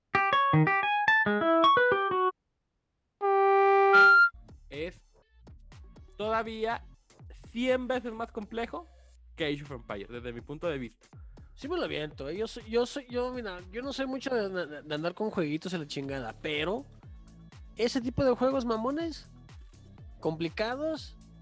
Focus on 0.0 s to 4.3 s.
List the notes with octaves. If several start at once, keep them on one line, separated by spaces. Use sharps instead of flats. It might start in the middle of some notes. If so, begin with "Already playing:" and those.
G4
C#5
D#3
G4
G#5
A5
G#3
E4
C#6
B4
G4
F#4
G4
F6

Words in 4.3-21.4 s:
es todavía 100 veces más complejo que Age of Empires, desde mi punto de vista. Sí me lo aviento, ¿eh? yo soy, yo soy, yo, mira, yo no sé mucho de, andar con jueguitos en la chingada, pero ese tipo de juegos mamones, complicados,